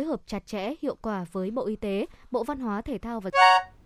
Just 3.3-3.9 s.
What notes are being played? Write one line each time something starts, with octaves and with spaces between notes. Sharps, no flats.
C#5 F#5 A#5